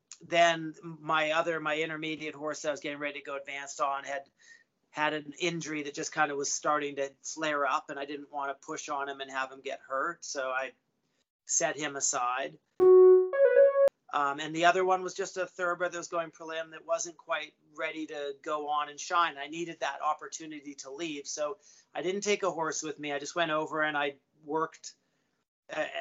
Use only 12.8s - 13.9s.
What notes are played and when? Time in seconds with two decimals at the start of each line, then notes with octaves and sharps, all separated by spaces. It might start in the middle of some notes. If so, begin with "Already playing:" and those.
Already playing: F#4
13.33 C#5
13.45 B4
13.56 C#5